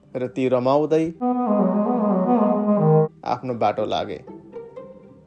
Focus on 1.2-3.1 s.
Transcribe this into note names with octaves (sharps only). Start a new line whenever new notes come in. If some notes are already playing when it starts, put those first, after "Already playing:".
B3
B3
G#3
F#3
G#3
B3
G#3
F#3
B3
G#3
G#3
D#3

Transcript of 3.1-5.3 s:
आफ्नो बाटो लागे।